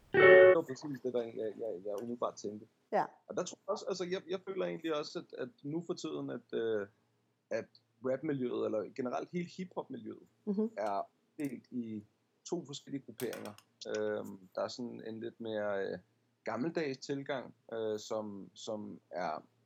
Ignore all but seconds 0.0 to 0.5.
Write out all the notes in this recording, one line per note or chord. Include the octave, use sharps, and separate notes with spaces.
F#4 G4 A4 C#5